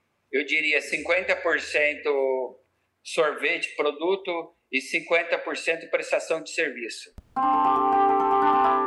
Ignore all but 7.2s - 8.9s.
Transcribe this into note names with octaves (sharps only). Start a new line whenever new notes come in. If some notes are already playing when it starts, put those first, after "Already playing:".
C4
D4
A4
G4
G4
G4
A4
A4
G4
D4
C4
E4